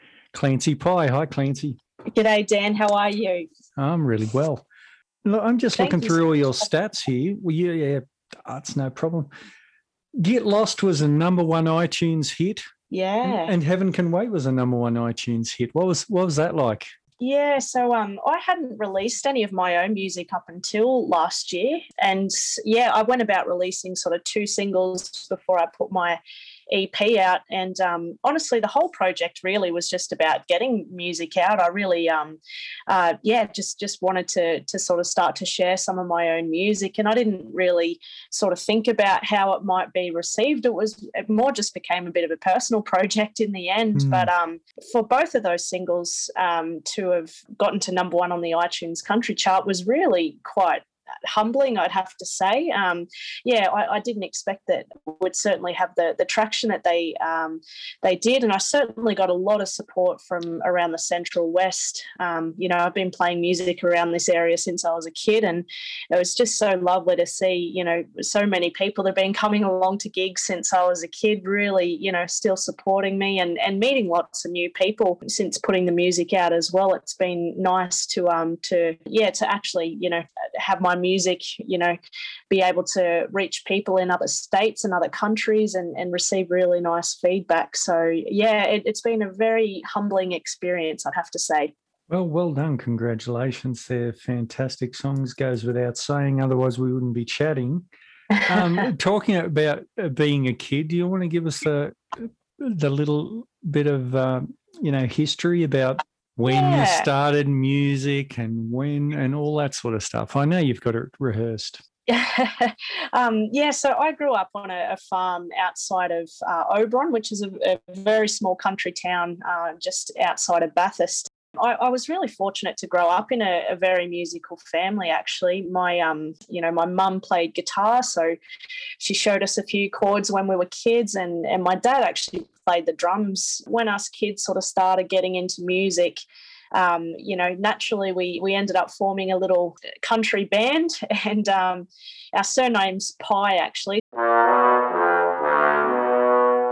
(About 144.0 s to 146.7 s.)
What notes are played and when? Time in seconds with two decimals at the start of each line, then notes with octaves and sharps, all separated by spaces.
144.15 A#2
144.45 B2
144.91 F2
145.40 D2
145.84 B2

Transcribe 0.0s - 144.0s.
Clancy Pye. Hi, Clancy. G'day, Dan. How are you? I'm really well. Look, I'm just Thank looking through all your stats here. Well, yeah, yeah, that's no problem. Get Lost was a number one iTunes hit. Yeah. And, and Heaven Can Wait was a number one iTunes hit. What was what was that like? Yeah, so um, I hadn't released any of my own music up until last year, and yeah, I went about releasing sort of two singles before I put my EP out. And um, honestly, the whole project really was just about getting music out. I really, um, uh, yeah, just just wanted to to sort of start to share some of my own music, and I didn't really sort of think about how it might be received. It was it more just became a bit of a personal project in the end. Mm. But um, for both of those singles um, to have gotten to number one on the iTunes country chart was really quite humbling, I'd have to say. Um, yeah, I, I, didn't expect that would certainly have the the traction that they um, they did, and I certainly got a lot of support from around the Central West. Um, you know, I've been playing music around this area since I was a kid, and it was just so lovely to see. You know, so many people that have been coming along to gigs since I was a kid, really, you know, still supporting me and and meeting lots of new people since putting the music out as well. It's been nice to um to yeah to actually you know have my music, you know, be able to reach people in other states and other countries and, and receive really nice feedback. So, yeah, it, it's been a very humbling experience, I'd have to say. Well, well done. Congratulations. They're fantastic songs, goes without saying. Otherwise, we wouldn't be chatting. Um, talking about uh, being a kid, do you want to give us the, the little bit of, uh, you know, history about when yeah. you started music and when and all that sort of stuff. I know you've got it rehearsed. um, yeah, so I grew up on a, a farm outside of uh, Oberon, which is a, a, very small country town uh, just outside of Bathurst. I, I, was really fortunate to grow up in a, a, very musical family. Actually, my um, you know, my mum played guitar, so she showed us a few chords when we were kids, and and my dad actually played the drums. When us kids sort of started getting into music, um, you know, naturally we we ended up forming a little country band, and um, our surname's Pye actually.